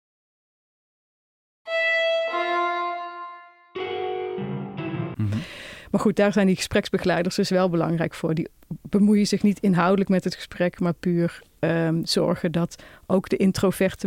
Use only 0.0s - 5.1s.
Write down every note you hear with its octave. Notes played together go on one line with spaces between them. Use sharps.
E5
F4
F#4 G#4 A#4 F#5
C#3 G3
D#3 F#3 E4
A#2 F3